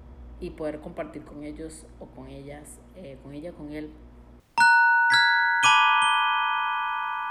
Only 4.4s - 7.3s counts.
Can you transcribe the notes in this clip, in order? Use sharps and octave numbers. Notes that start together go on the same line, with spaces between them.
A#5 F#6
F6 G#6 B6
A5 B5 D6 D#7 G7
G7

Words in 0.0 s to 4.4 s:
y poder compartir con ellos o con ellas, eh, con ella, con él